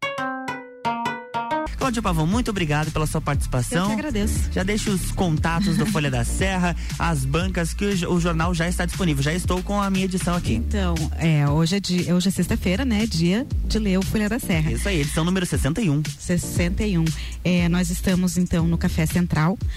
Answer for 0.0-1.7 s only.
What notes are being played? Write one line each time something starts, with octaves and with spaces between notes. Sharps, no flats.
C#5
C4
B4
A#3
B4
A#3
D#4